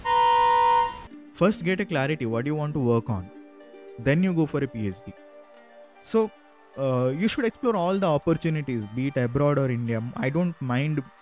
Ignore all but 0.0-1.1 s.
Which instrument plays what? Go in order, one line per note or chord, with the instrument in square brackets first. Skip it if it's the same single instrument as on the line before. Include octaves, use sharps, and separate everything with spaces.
[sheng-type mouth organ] B4 A#5 C6